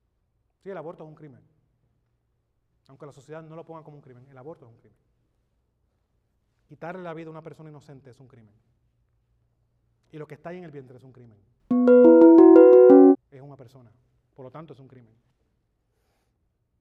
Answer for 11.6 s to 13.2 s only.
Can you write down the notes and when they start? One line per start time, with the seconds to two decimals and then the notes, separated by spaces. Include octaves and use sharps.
11.71 B3
11.88 B4
12.04 E4
12.21 E4
12.38 F#4
12.56 B4
12.73 F#4
12.90 C#4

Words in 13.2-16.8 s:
Es una persona. Por lo tanto, es un crimen.